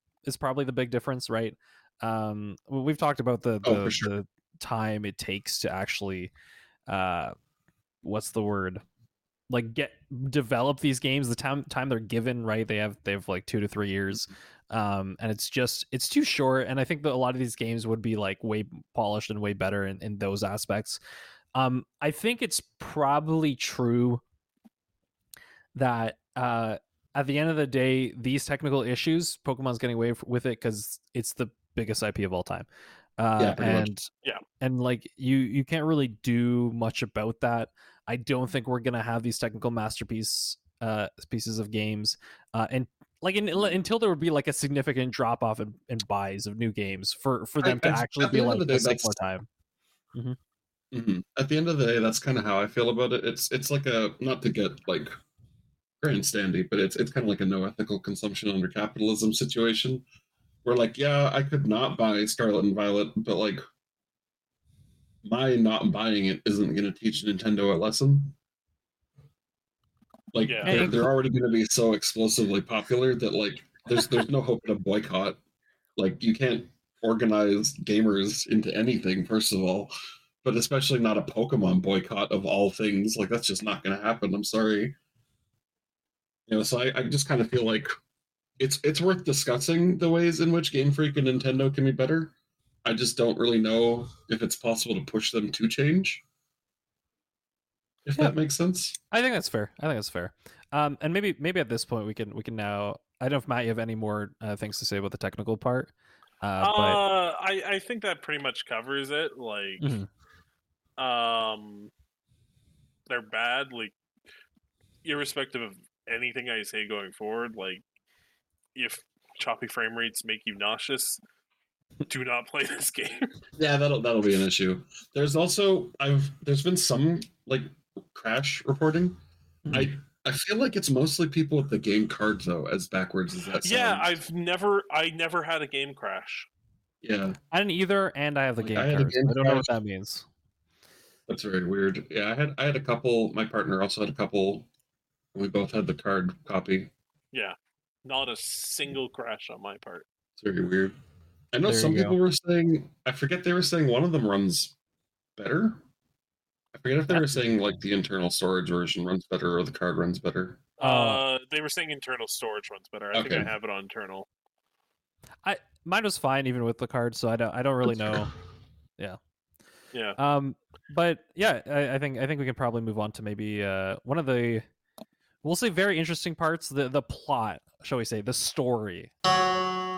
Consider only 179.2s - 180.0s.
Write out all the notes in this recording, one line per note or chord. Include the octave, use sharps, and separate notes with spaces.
F#3